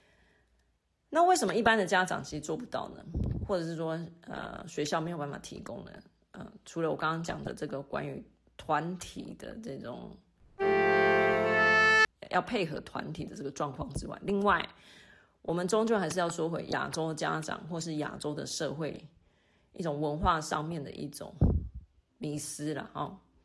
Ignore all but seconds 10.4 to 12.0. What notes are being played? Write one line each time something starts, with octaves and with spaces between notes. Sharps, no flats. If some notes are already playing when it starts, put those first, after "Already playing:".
G#2 F3 A3 G4
A4